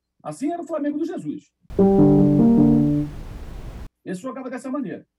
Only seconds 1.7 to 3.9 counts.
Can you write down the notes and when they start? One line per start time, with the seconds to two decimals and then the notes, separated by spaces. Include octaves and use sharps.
1.79 G3
1.98 D3
2.19 G3
2.39 A#3
2.57 D3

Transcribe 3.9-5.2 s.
Esse jogava dessa maneira.